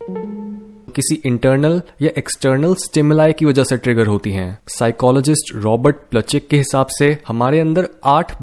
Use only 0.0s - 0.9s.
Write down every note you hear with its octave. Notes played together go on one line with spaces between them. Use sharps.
A#4
F#3
A4
G#3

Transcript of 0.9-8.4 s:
किसी इंटरनल या एक्सटर्नल स्टिमुलाई की वजह से ट्रिगर होती हैं। साइकोलॉजिस्ट रॉबर्ट प्लचिक के हिसाब से हमारे अंदर आठ